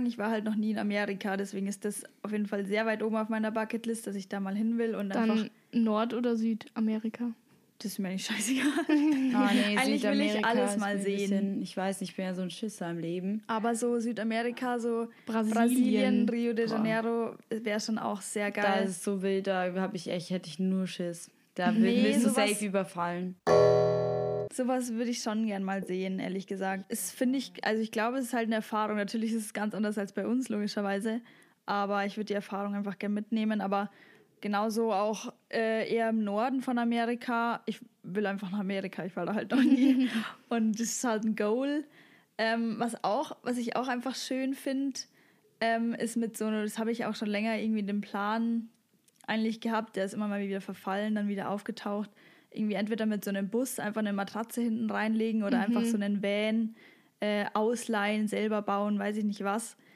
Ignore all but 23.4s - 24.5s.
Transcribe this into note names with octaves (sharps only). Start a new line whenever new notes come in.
E2 B2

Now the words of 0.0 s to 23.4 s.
Ich war halt noch nie in Amerika, deswegen ist das auf jeden Fall sehr weit oben auf meiner Bucketlist, dass ich da mal hin will und einfach. Dann Nord- oder Südamerika. Das ist mir nicht scheißegal. Ah, nee, Eigentlich will ich alles mal sehen. Bisschen, ich weiß nicht, ich bin ja so ein Schisser im Leben. Aber so Südamerika, so Brasilien. Brasilien Rio de. Janeiro, wäre schon auch sehr Da geil. ist es so wild, da habe ich echt, hätte ich nur Schiss. Da Nee, wirst du sowas- safe überfallen.